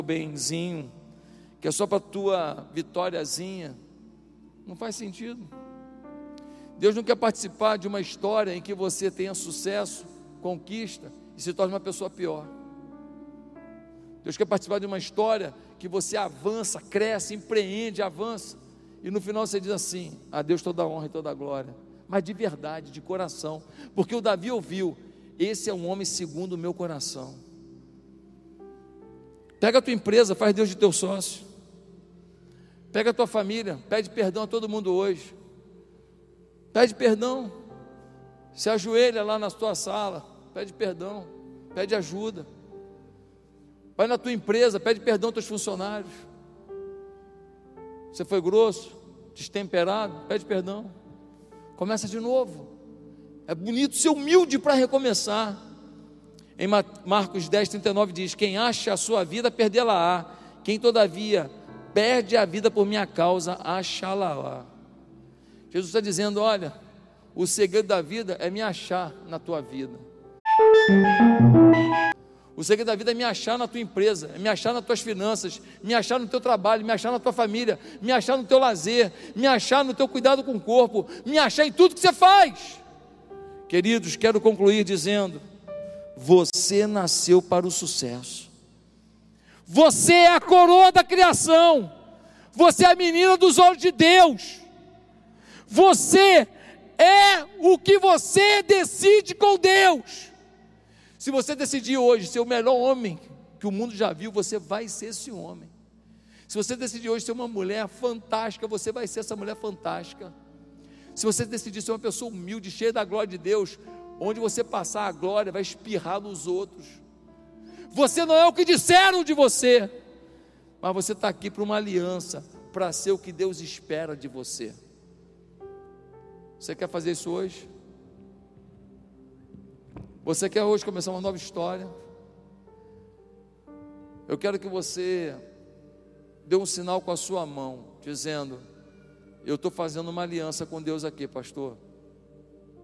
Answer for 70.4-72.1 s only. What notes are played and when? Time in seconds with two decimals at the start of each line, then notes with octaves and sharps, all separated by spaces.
70.45 A5
70.59 A4
70.74 A6
70.88 G3
71.04 G#5
71.20 A#3
71.40 B2
71.54 E4
71.73 B5
71.92 G#5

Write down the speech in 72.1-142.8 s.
O segredo da vida é me achar na tua empresa, é me achar nas tuas finanças, me achar no teu trabalho, me achar na tua família, me achar no teu lazer, me achar no teu cuidado com o corpo, me achar em tudo que você faz. Queridos, quero concluir dizendo: você nasceu para o sucesso. Você é a coroa da criação. Você é a menina dos olhos de Deus. Você é o que você decide com Deus. Se você decidir hoje ser o melhor homem que o mundo já viu, você vai ser esse homem. Se você decidir hoje ser uma mulher fantástica, você vai ser essa mulher fantástica. Se você decidir ser uma pessoa humilde, cheia da glória de Deus, onde você passar a glória vai espirrar nos outros. Você não é o que disseram de você, mas você está aqui para uma aliança, para ser o que Deus espera de você. Você quer fazer isso hoje? Você quer hoje começar uma nova história? Eu quero que você dê um sinal com a sua mão, dizendo: Eu estou fazendo uma aliança com Deus aqui, pastor.